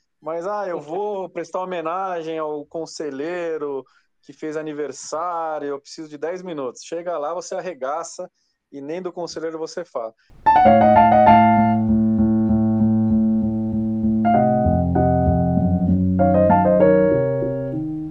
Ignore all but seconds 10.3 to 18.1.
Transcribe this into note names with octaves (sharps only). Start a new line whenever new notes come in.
A5
F#5
A2 C#5 F5
D#5 F#5
A2 F5 A5
D#5 F#5
A2 F5 A5
A2
A2
A2
A2
A2
A2
A2
A2
A2
F5
C3 D#5 F#5
F2
C3 D#5 F#5
F2
F#2
F#2
D#3 C#5 F5
C5 D#5
F#2 F5 A5
C5 D#5
D#3 A#4 C#5
C3
C3
D#3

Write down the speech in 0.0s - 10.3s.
Mas, ah, eu vou prestar homenagem ao conselheiro que fez aniversário, eu preciso de 10 minutos. Chega lá, você arregaça e nem do conselheiro você fala.